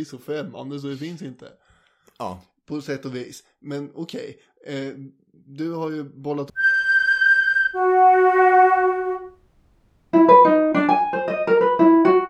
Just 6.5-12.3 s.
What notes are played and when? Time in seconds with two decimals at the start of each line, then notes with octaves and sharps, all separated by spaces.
6.57 G6
7.74 F#4
10.13 E4
10.28 B4
10.45 D#4
10.74 D4
10.89 G#5
11.13 C5
11.28 D#5
11.47 A#4
11.61 B4
11.79 E4
12.05 F#4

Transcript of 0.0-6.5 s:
så främmande så det finns inte. ja, På sätt och vis. Men okej, eh, du har ju bollat